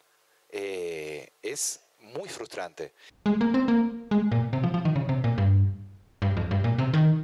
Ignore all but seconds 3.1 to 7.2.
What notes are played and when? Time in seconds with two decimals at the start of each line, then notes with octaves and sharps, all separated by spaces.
3.26 G#3
3.41 A#3
3.54 C4
3.68 A#3
4.11 G#3
4.32 A#2
4.53 C3
4.63 F3
4.74 F3
4.85 D#3
4.96 C#3
5.09 C3
5.24 A#2
5.38 G2
6.22 G2
6.37 F2
6.51 G2
6.64 A#2
6.78 C3
6.94 D#3